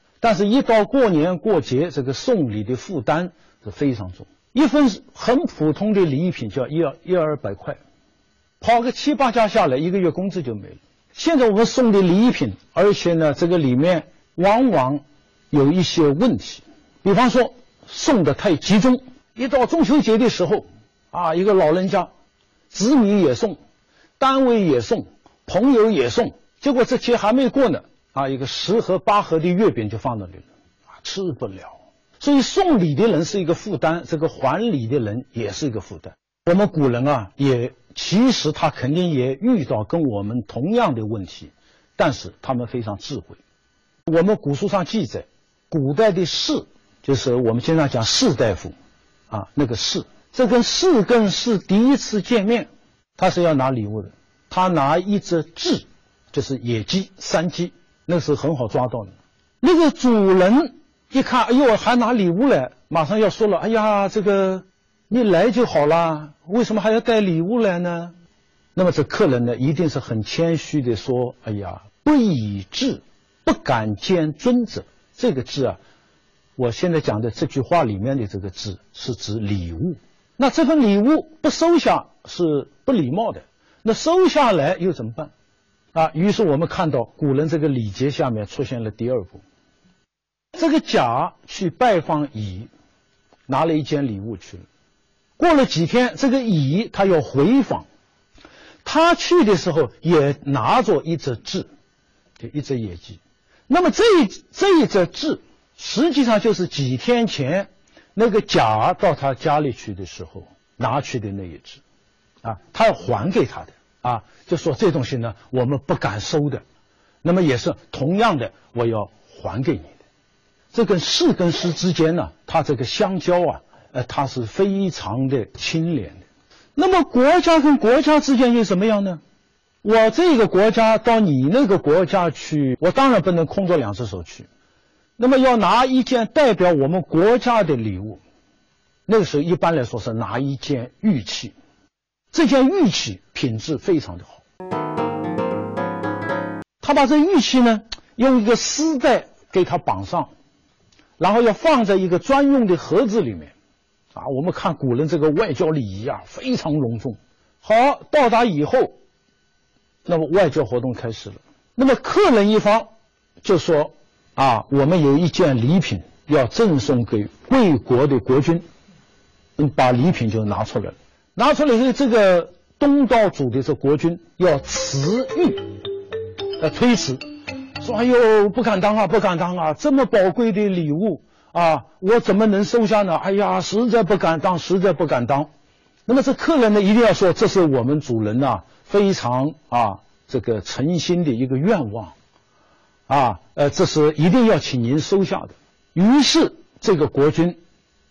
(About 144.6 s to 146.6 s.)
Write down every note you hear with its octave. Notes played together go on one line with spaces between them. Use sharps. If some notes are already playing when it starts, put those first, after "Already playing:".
Already playing: F#3
D#3 A3 B3
G#2 A#3 C4
F3
A#3 C4
G#2
F3 B3 C#4
G#2 B3 C#4
E4
F3 C#4 D#4